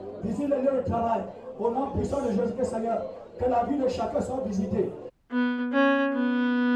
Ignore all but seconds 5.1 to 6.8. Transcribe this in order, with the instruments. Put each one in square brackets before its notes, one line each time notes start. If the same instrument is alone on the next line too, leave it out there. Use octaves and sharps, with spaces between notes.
[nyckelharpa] B3
C#4
B3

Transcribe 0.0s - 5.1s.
Visite les lieux de travail. Au nom puissant de Jésus-Christ, Seigneur. Que la vie de chacun soit visitée.